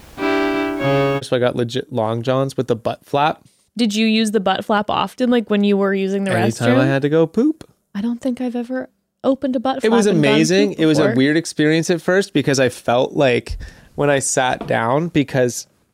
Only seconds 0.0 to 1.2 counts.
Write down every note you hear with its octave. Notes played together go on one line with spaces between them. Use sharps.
D4 E4 G4
C#3 C#5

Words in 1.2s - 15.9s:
So I got legit long johns with the butt flap. Did you use the butt flap often like when you were using the Anytime restroom? I had to go poop, I don't think I've ever opened a butt flap. it was amazing. It was a weird experience at first because I felt like when I sat down because